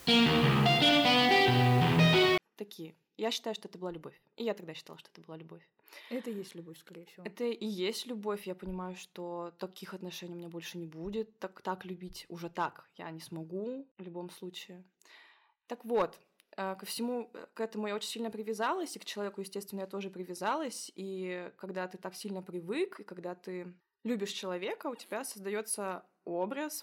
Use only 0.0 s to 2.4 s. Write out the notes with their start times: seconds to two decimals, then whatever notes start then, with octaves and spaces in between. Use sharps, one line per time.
0.08 A#3
0.26 D#2
0.43 C#2
0.66 F5
0.82 D4
1.05 B3
1.31 G4
1.48 B2
1.81 E2
2.00 D#5
2.14 F#4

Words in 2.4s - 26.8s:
такие. Я считаю, что это была любовь. И я тогда считала, что это была любовь. Это и есть любовь, скорее всего. Это и есть любовь. Я понимаю, что таких отношений у меня больше не будет. Так, так любить уже так я не смогу в любом случае. Так вот, ко всему э, к этому я очень сильно привязалась, и к человеку, естественно, я тоже привязалась. И когда ты так сильно привык, и когда ты любишь человека, у тебя создается образ